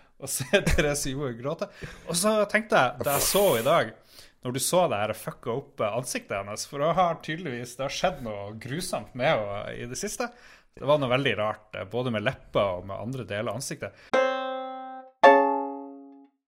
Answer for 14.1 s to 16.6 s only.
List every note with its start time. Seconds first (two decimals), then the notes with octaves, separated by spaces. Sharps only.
14.13 C4 C5 C#5
15.23 C#4 G#4 C#5 F5 A5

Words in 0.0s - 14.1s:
å se Therese Johaug gråte. Og så tenkte jeg, da jeg så henne i dag når du så det her fucka opp ansiktet hennes For det har tydeligvis det har skjedd noe grusomt med henne i det siste. Det var noe veldig rart, eh, både med lepper og med andre deler av ansiktet.